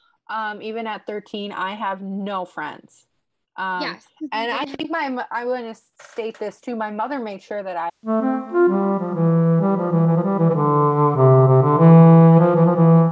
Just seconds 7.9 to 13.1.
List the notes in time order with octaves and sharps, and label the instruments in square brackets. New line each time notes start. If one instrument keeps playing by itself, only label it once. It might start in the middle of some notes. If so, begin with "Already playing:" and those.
[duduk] A3
C4
F4
G3
F3
E3
G3
F3
E3
E3
F3
G3
E3
E3
D3
C3
C3
D3
E3
F3
E3
F3
E3